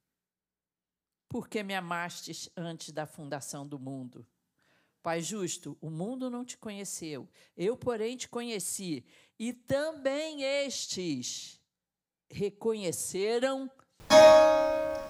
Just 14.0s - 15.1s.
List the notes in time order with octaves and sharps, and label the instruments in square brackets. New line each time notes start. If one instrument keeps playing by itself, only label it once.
[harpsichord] C#4 D#4